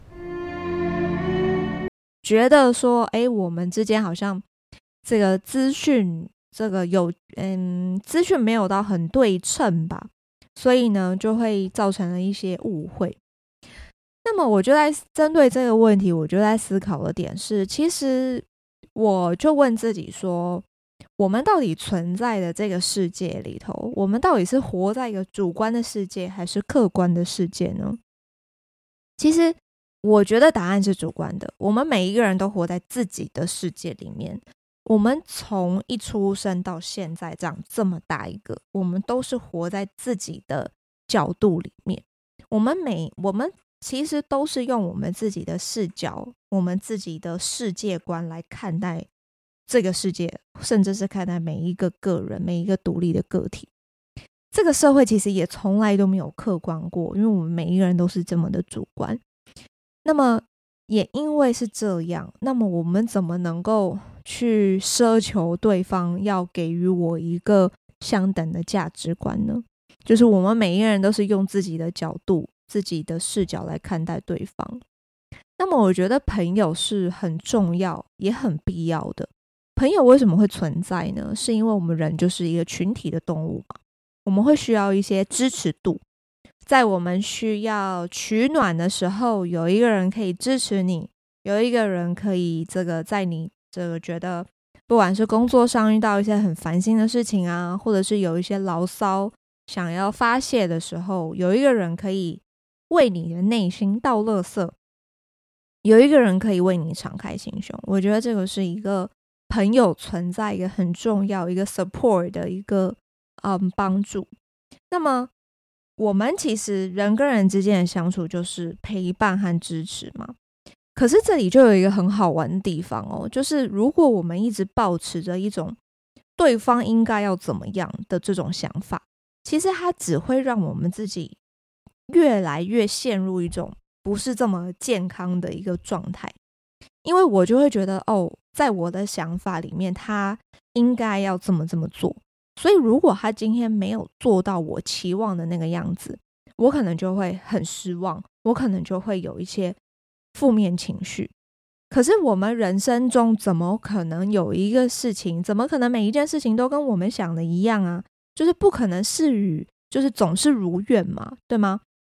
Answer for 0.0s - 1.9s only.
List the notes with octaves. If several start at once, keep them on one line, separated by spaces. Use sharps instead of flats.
F2 D3 F3 A3 F4
F#4